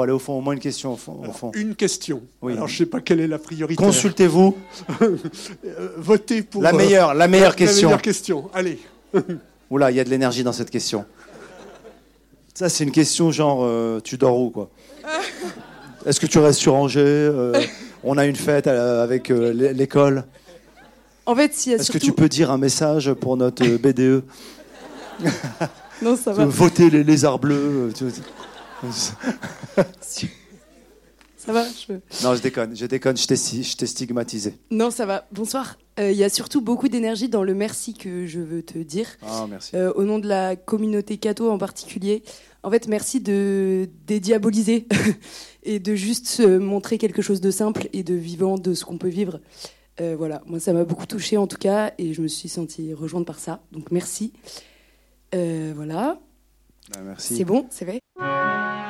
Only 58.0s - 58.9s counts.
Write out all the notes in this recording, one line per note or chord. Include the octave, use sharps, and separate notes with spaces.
C#3 F#4
G#3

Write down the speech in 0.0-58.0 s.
Allez, au fond, au moins une question. Au fond, Une question. Oui. Alors, je sais pas quelle est la priorité. Consultez-vous. Euh, votez pour. La meilleure, la meilleure question. La meilleure question. Allez. Oula, il y a de l'énergie dans cette question. Ça, c'est une question genre, euh, tu dors où, quoi Est-ce que tu restes sur Angers euh, On a une fête euh, avec l'école. En fait, si Est-ce que tu peux dire un message pour notre BDE Non, ça va. Voter les lézards bleus. Ça va Non, je déconne, je déconne, je t'ai stigmatisé. Non, ça va. Bonsoir. Il y a surtout beaucoup d'énergie dans le merci que je veux te dire. Ah, merci. au nom de la communauté Cato en particulier. En fait, merci de dédiaboliser et de juste montrer quelque chose de simple et de vivant de ce qu'on peut vivre. Euh, voilà, moi ça m'a beaucoup touché en tout cas et je me suis sentie rejointe par ça. Donc merci. Euh, voilà. Bah, merci. C'est bon, c'est vrai.